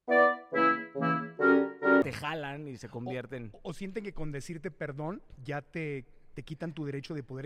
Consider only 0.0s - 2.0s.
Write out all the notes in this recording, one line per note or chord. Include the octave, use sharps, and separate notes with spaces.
B3 E4 B4 D5
C#3 E3 A#3 E4
C#3 E3 A#3 E4
D3 G3 C#4 F#4 A#4
D3 G3 C#4 F#4 A#4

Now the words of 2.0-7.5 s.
que te jalan y se convierten. O, o sienten que con decirte perdón ya te, te quitan tu derecho de poder